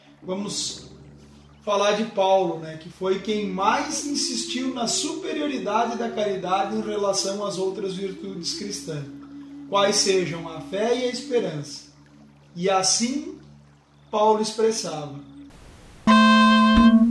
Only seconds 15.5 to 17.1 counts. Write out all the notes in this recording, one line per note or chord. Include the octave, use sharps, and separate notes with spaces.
A3 C5
A#3